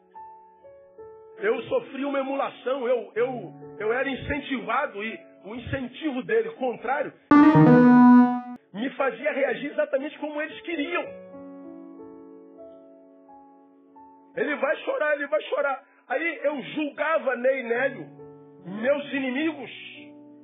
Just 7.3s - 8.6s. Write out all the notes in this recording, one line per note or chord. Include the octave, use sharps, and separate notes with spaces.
D4
D#4
D#3
B3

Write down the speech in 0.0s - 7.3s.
Eu sofri uma emulação, eu, eu, eu era incentivado e o incentivo dele, contrário,